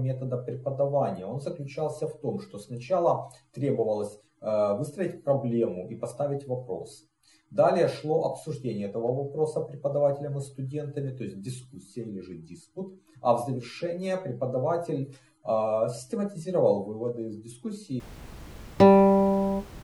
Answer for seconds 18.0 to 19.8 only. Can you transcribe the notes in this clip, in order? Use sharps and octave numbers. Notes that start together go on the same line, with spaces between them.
G3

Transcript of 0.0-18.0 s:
метода преподавания. Он заключался в том, что сначала требовалось а, выстроить проблему и поставить вопрос. Далее шло обсуждение этого вопроса преподавателем и студентами, то есть дискуссия или же диспут. А в завершение преподаватель а, систематизировал выводы из дискуссии